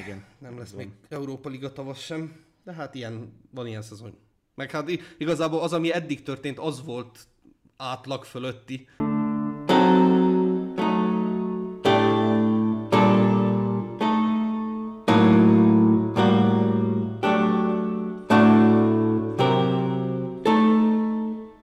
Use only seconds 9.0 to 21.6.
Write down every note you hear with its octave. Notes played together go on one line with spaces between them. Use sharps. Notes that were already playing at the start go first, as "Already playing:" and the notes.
Already playing: D3 A3 D4 A4
F#3 C4 D#4 A4
F#3 A3 D#4
A2 A3 D4 G4
A#2 G3 D4 A4
A3 D#4 A4
A2 F#3 A#3 D#4
A2 G3 A#3 F#4
F#3 A3 D4 G4
A2 A3 D4 F#4
C3 F#3 C4 G4 A#4
A3 D#4 A4